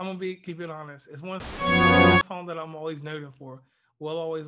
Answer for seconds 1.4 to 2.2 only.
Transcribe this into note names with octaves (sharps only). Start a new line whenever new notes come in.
F#2 F3 B3 C#5 C#6